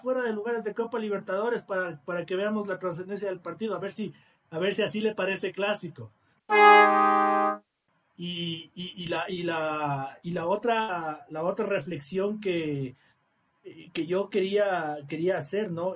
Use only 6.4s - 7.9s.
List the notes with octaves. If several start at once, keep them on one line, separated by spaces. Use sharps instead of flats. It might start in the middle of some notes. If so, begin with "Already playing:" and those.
G#3 D#4 G4 G#4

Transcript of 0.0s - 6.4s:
fuera de lugares de Copa Libertadores para, para que veamos la trascendencia del partido, a ver si a ver si así le parece clásico.